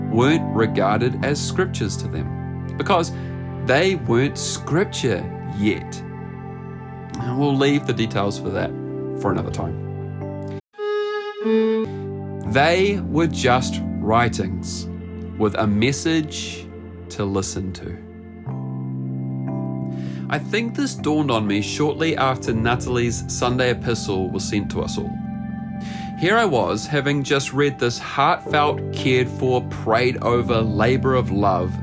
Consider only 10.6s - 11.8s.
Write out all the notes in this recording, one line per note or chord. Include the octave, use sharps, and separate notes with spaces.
G#4
A3